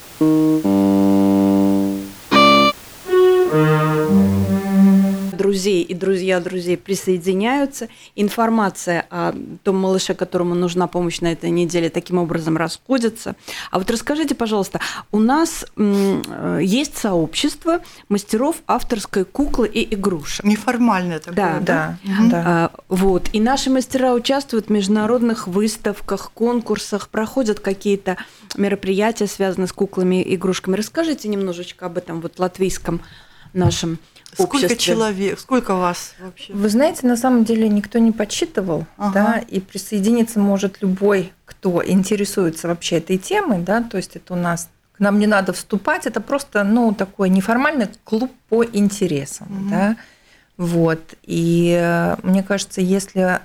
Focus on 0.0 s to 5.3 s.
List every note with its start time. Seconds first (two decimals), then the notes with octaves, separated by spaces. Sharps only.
0.21 D#3
0.64 G2
2.32 C#2 D5
3.07 F#4
3.50 D#3
4.05 G2
4.48 G3